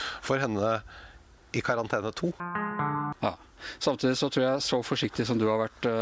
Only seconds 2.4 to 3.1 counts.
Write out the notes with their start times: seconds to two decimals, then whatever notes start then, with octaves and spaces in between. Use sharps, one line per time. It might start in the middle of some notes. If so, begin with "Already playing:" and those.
Already playing: F3
2.55 G#3
2.79 D3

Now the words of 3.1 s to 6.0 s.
Ja. Samtidig så tror jeg så forsiktig som du har vært,